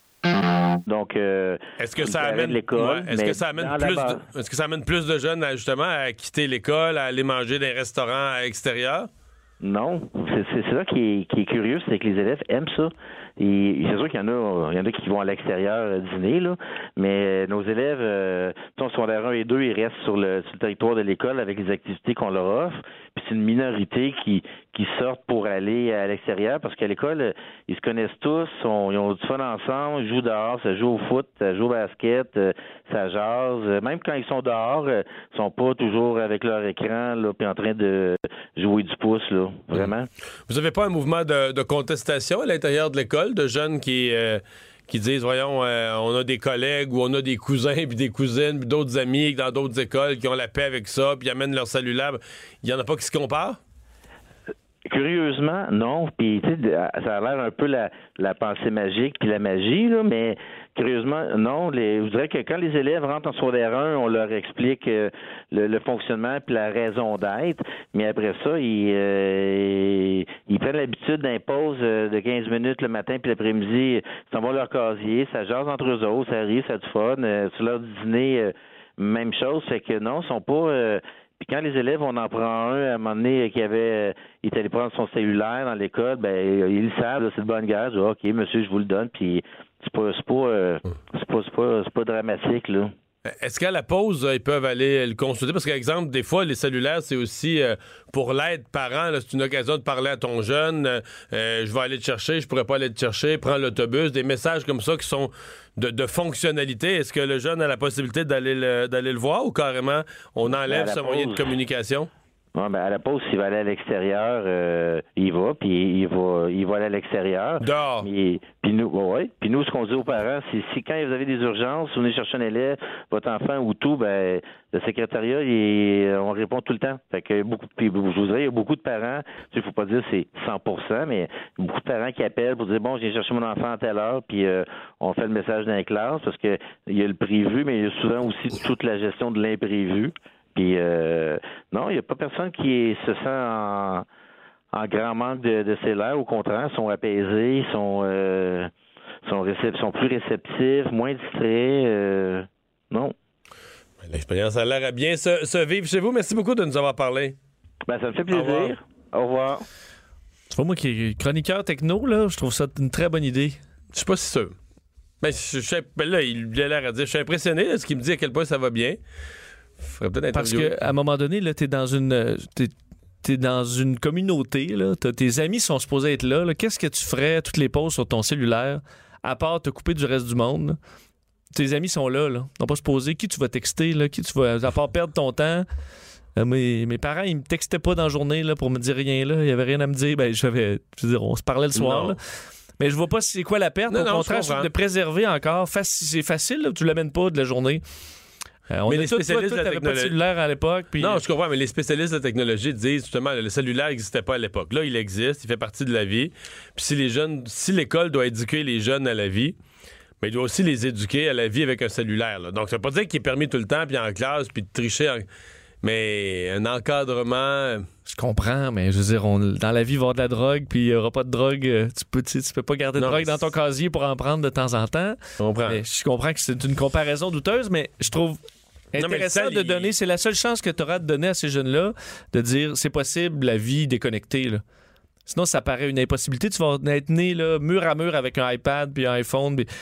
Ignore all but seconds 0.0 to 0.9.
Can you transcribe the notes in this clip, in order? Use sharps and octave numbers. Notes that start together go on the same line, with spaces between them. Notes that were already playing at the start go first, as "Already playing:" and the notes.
F3
G2
F2